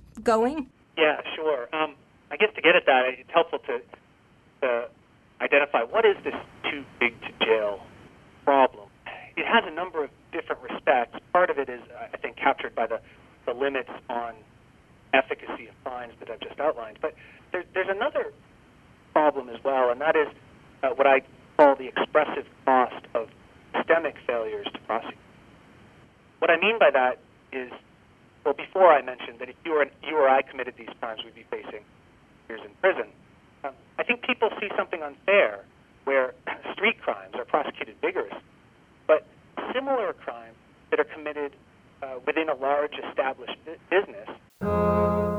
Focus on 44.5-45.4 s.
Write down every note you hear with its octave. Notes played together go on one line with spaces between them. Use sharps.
F2 G#3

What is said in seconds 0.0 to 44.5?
going? Yeah, sure. Um, I guess to get at that, it's helpful to, to identify what is this too big to jail problem. It has a number of different respects. Part of it is, I think, captured by the, the limits on efficacy of fines that I've just outlined. But there, there's another problem as well, and that is uh, what I call the expressive cost of systemic failures to prosecute. What I mean by that is, well, before I mentioned that if you or, you or I committed these crimes, we'd be facing years in prison. Um, I think people see something unfair where street crimes are prosecuted vigorously, but similar crimes that are committed uh, within a large established business